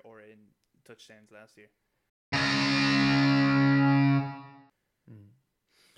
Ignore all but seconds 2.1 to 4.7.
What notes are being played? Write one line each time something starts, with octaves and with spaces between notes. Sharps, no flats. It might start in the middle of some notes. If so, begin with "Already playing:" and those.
C#3 D#5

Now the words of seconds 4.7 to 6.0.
Mm.